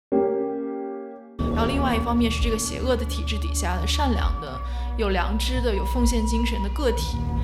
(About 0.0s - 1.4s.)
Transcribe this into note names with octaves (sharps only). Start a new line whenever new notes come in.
A#3 C#4 G4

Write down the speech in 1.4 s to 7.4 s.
然后另外一方面是这个邪恶的体制底下的善良的、有良知的、有奉献精神的个体，